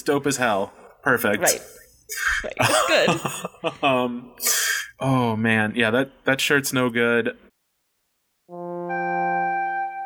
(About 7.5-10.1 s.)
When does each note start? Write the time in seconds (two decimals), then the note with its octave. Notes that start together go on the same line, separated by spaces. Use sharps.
8.51 F3
8.90 G5